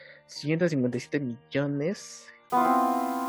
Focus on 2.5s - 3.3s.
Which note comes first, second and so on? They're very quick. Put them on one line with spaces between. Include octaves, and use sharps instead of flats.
B3 F4 E4 C4